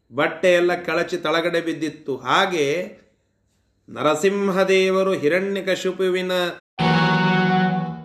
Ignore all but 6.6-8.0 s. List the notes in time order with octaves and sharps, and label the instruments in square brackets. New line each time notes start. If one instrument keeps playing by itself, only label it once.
[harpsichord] D#2 E3 [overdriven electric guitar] F#3 C#5 [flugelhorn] F#5